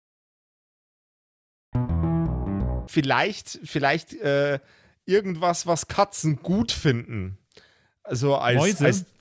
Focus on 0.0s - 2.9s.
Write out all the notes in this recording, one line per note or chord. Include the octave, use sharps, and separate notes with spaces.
B2
E2
E3
B1
G2
B1